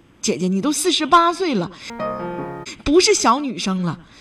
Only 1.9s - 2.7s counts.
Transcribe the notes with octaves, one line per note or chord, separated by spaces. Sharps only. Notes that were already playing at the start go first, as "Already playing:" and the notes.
Already playing: A#3
C2 D#5
F3
C#3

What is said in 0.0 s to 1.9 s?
姐姐，你都四十八岁了，